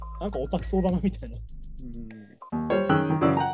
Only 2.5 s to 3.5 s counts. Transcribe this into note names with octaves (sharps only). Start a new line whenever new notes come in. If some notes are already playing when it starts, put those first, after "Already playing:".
D#2
G3 C5 C#5
D#3 C#4 G#4 G5 E6 F#6
D#3
F#2 C#3 E3 C#4 D5 E6
F#5 G5 A#5